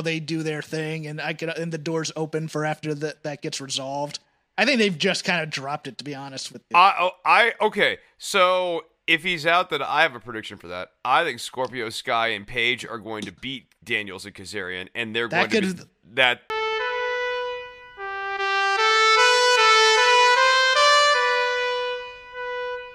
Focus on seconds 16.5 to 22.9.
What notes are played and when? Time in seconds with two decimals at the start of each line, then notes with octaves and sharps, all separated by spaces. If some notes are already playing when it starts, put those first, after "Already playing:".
Already playing: A4
16.80 B4
17.99 G4
18.38 G4
18.78 A4
19.17 B4
19.57 A4
19.97 B4
20.36 C5
20.76 D5
21.15 B4
22.34 B4